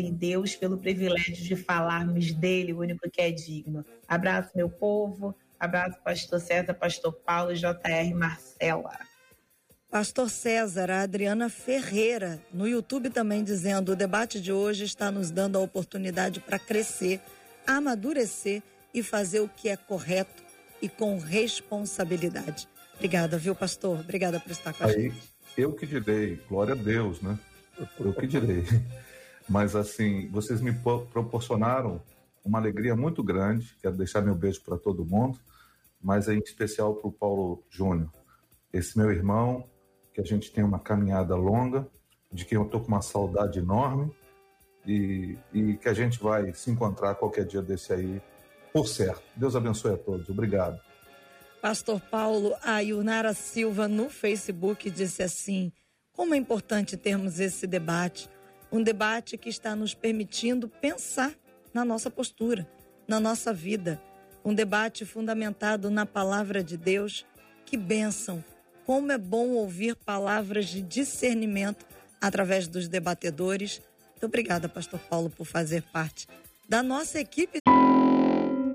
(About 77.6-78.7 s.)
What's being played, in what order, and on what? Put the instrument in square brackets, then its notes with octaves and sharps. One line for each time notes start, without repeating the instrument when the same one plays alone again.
[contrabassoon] F1 [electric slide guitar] C4 C#4 [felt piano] B5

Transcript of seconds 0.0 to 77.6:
em Deus pelo privilégio de falarmos dele, o único que é digno. Abraço, meu povo. Abraço, pastor César, pastor Paulo, JR Marcela. Pastor César, a Adriana Ferreira, no YouTube também dizendo: o debate de hoje está nos dando a oportunidade para crescer, amadurecer e fazer o que é correto e com responsabilidade. Obrigada, viu, pastor? Obrigada por estar com a Aí, gente. Eu que direi, glória a Deus, né? Eu que direi. Mas assim, vocês me proporcionaram uma alegria muito grande. Quero deixar meu beijo para todo mundo, mas em especial para o Paulo Júnior, esse meu irmão, que a gente tem uma caminhada longa, de quem eu estou com uma saudade enorme e, e que a gente vai se encontrar qualquer dia desse aí, por certo. Deus abençoe a todos. Obrigado. Pastor Paulo, a Yunara Silva no Facebook disse assim: como é importante termos esse debate, um debate que está nos permitindo pensar na nossa postura, na nossa vida. Um debate fundamentado na palavra de Deus. Que bênção! Como é bom ouvir palavras de discernimento através dos debatedores. Muito obrigada, Pastor Paulo, por fazer parte da nossa equipe